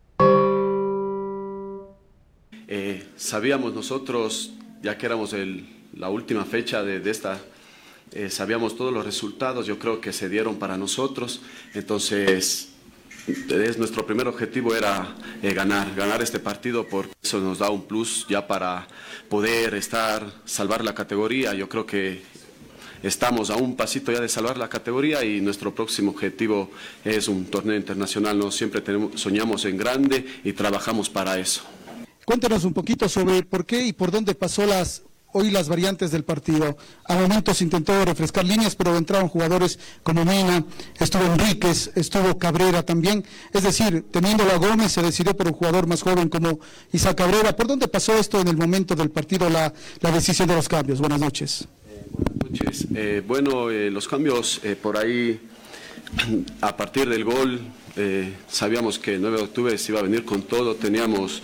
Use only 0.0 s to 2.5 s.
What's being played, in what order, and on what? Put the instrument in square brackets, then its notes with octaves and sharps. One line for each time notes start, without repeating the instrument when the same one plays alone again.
[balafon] D3 [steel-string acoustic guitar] G3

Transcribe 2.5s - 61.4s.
Eh, sabíamos nosotros, ya que éramos la última fecha de, esta, eh, sabíamos todos los resultados, yo creo que se dieron para nosotros, entonces nuestro primer objetivo era eh, ganar, ganar este partido porque eso nos da un plus ya para poder estar, salvar la categoría, yo creo que estamos a un pasito ya de salvar la categoría y nuestro próximo objetivo es un torneo internacional. ¿no? Siempre tenemos, soñamos en grande y trabajamos para eso. Cuéntanos un poquito sobre por qué y por dónde pasó las hoy las variantes del partido. A momentos intentó refrescar líneas, pero entraron jugadores como Mena, estuvo Enríquez, estuvo Cabrera también. Es decir, teniendo a Gómez, se decidió por un jugador más joven como Isaac Cabrera. ¿Por dónde pasó esto en el momento del partido, la, la decisión de los cambios? Buenas noches. Buenas noches. Eh, bueno, eh, los cambios eh, por ahí, a partir del gol, sabíamos que el 9 de octubre se iba a venir con todo, teníamos,